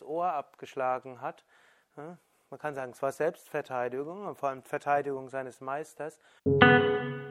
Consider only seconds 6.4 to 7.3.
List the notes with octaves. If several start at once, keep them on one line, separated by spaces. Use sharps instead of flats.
C#3
C#3 B3